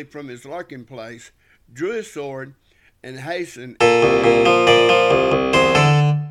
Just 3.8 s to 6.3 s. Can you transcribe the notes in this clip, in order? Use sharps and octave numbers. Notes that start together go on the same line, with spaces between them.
A#2 A4
C2
A#2
F3
A#2 D5
F3
C2
C2
E2 C5
D3 A4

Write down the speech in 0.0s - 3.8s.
from his lurking place, drew his sword, and hastened